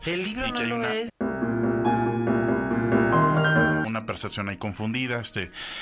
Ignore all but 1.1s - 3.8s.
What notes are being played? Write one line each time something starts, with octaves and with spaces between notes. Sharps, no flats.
C2
A#2
C2
A#2 G#5
A#2
C2
C2
A#2
C2
D#3 C6
D#3 F6
G6
D#2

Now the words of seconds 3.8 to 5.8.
una percepción ahí confundida, este,